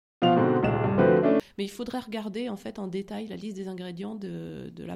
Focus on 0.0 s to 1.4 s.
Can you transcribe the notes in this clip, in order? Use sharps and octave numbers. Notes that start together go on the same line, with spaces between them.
B2 F3 F4 F5 F7
G#2 B2 D3 C4 F#4
D#1 C#2 E7
C2 G2
D3 F3 A3 C4 F#4 B4
A3 C#4 D4 E4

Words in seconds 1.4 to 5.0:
Mais il faudrait regarder en fait en détail la liste des ingrédients de, de la